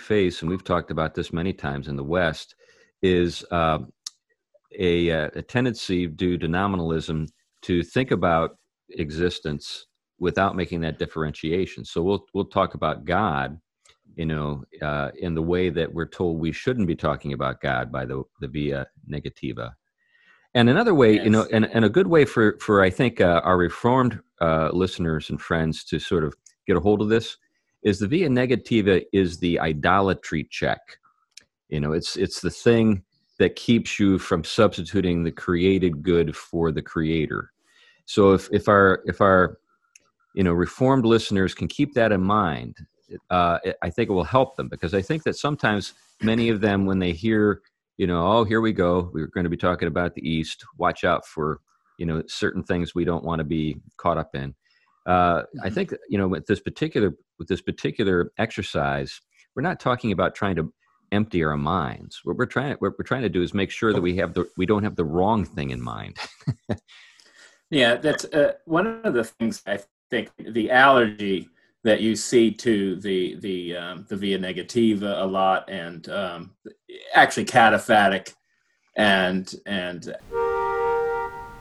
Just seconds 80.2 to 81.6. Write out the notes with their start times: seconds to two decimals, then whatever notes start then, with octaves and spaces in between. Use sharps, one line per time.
80.32 G4 A#4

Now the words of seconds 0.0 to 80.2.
face, and we've talked about this many times in the West, is uh, a, a tendency due to nominalism to think about existence without making that differentiation. So we'll we'll talk about God you know, uh, in the way that we're told we shouldn't be talking about God by the, the via negativa. And another way, yes. you know, and, and a good way for, for I think, uh, our Reformed uh, listeners and friends to sort of get a hold of this is the via negativa is the idolatry check. You know, it's, it's the thing that keeps you from substituting the created good for the creator. So if, if our, if our, you know, Reformed listeners can keep that in mind, uh, I think it will help them because I think that sometimes many of them, when they hear, you know, oh, here we go, we're going to be talking about the East. Watch out for, you know, certain things we don't want to be caught up in. Uh, I mm-hmm. think you know with this particular with this particular exercise, we're not talking about trying to empty our minds. What we're trying what we're trying to do is make sure that we have the we don't have the wrong thing in mind. yeah, that's uh, one of the things I think the allergy that you see to the the um, the via negativa a lot, and um, actually cataphatic and and